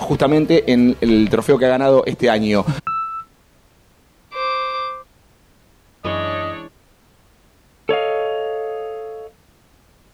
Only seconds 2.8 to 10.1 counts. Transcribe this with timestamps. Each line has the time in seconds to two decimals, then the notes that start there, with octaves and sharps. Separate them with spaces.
2.87 E6
4.33 C5 D6
6.05 F#2 E3 G#3 C#4 D4 C#5 D#5
7.89 A4 C#5 D#5 F5